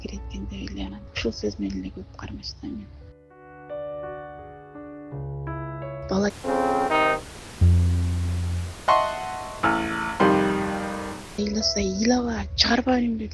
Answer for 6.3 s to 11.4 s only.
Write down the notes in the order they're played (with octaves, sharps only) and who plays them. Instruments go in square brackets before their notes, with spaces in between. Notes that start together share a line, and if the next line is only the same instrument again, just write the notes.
[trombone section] F2 C#3 C4
C3 D#3 C4 D#4
[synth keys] F2
[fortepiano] D#5 E5 F#5 A5 C6 C#6
A1 E2 E6 F6
F2 C3 D#3 G3 C6